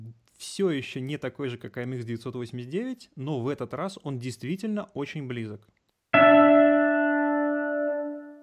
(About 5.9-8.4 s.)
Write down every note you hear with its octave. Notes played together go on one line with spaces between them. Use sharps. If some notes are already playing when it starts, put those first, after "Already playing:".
D4 E5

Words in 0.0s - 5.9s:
все еще не такой же, как AMX 989, но в этот раз он действительно очень близок.